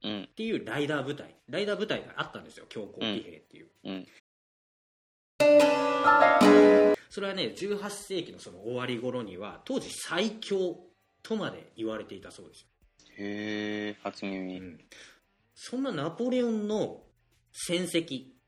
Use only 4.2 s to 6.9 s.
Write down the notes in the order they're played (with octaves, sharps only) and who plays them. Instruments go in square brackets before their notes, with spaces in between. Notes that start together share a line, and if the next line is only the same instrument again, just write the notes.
[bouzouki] D4
C#4 D4 B4
[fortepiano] A5 E6 F6
C#5 D#5 F5
[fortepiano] G2 [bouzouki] G#3 B4 G#5